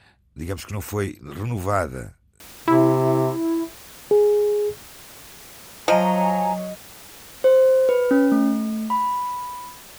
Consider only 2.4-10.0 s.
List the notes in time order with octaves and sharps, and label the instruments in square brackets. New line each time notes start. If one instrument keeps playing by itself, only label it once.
[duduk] C3 [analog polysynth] E4
[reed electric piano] G#4
[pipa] F3 [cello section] F#3 C#5 [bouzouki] D#5 [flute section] G#5 A#5
[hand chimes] C5
B4
C#4
A3
B5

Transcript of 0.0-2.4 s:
digamos que não foi renovada